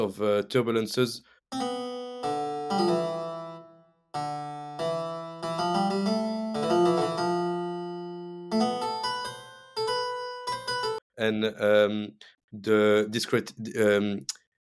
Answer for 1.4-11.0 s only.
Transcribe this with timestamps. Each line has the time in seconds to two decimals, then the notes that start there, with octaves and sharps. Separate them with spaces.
1.52 C4
1.60 B3
2.23 D3
2.70 G3
2.78 F3
2.88 E3
4.14 D3
4.79 E3
5.43 E3
5.59 F3
5.74 G3
5.90 G3
6.06 A3
6.55 D3
6.63 E3
6.70 F3
6.85 E3
6.97 D3
7.01 E3
7.18 F3
8.52 A3
8.60 B3
8.82 A4
9.04 B4
9.25 C5
9.77 A4
9.87 B4
10.47 B4
10.52 C5
10.68 B4
10.83 A4